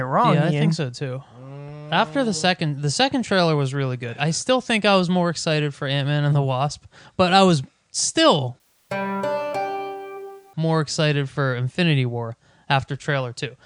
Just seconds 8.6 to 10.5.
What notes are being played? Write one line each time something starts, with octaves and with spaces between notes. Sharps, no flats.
G3
D4
G4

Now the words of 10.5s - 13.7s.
more excited for Infinity War after trailer two.